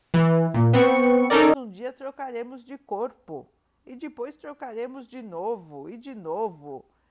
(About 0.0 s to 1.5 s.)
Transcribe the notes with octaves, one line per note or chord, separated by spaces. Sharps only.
E3
A#2
B3 C4 C#6 C#7
C#4 D#4 A4 A#4 D5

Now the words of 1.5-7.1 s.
um dia trocaremos de corpo e depois trocaremos de novo e de novo,